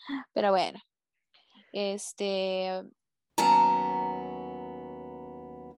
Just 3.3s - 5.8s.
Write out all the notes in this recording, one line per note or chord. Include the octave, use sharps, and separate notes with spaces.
D#2 F#3 B3 C#4 A5 A#5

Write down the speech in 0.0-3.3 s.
Pero bueno, este,